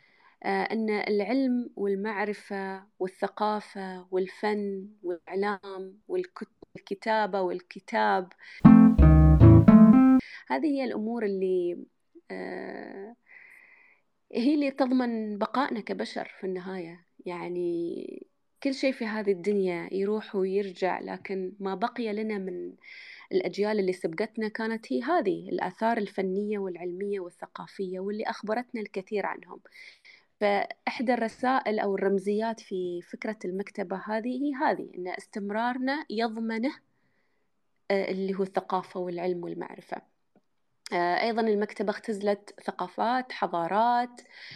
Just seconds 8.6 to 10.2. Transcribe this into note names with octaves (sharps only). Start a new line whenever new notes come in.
F3 A3 C4
C#2 D#3
E2 A2 C#3 E3
F3 G#3 A3
C4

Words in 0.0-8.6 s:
آه، أن العلم والمعرفة والثقافة والفن والإعلام والكتابة والكتاب